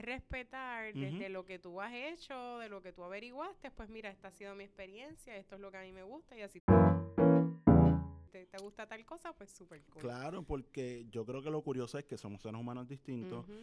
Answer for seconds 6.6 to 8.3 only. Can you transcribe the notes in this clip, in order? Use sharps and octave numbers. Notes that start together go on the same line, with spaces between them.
F#2 E3 A#3 E4
E3 A#3 C#4
E2 C#3 E3 G3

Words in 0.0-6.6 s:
es respetar desde lo que tú has hecho, de lo que tú averiguaste, pues mira, esta ha sido mi experiencia, esto es lo que a mí me gusta y así